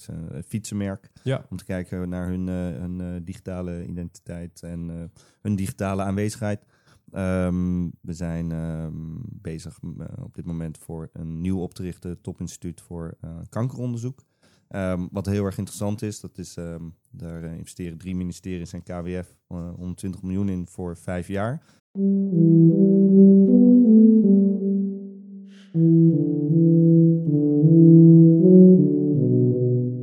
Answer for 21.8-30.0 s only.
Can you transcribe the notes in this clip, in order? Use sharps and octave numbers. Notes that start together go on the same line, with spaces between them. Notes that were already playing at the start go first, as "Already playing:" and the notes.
G3
E3
G3
G3
B3
A3
G3
E3
D3
E3
D3
E3
F#3
D3
B2
B2